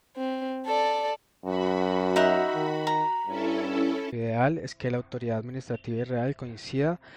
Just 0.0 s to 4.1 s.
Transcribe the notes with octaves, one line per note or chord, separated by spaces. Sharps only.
C4
A4 D5
F#2 F#4 B5
D#4 E5 F#5
D#3
A#5
G2 C#4 E4 A4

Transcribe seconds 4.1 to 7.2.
ideal es que la autoridad administrativa y real coincida.